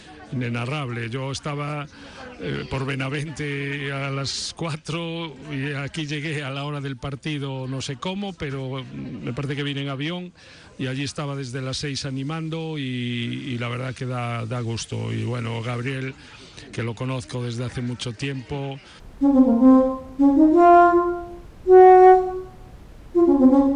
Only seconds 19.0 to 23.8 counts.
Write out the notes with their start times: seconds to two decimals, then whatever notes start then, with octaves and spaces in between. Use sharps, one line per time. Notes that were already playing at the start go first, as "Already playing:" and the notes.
19.21 C#4
19.33 C4
19.46 A#3
19.58 C4
20.19 C#4
20.36 D#4
20.52 F4
21.67 F#4
23.15 F4
23.27 C#4
23.39 C4
23.51 C#4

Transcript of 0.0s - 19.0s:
inenarrable. Yo estaba eh, por Benavente a las 4 y aquí llegué a la hora del partido, no sé cómo, pero me parece que vine en avión y allí estaba desde las 6 animando y, la verdad que da, da gusto. Y bueno, Gabriel, que lo conozco desde hace mucho tiempo,